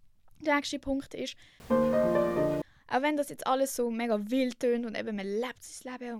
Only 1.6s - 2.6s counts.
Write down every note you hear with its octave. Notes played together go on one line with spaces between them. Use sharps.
D#2 C5
D#5
F3
D5
D3 D#5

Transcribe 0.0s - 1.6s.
Der nächste Punkt ist,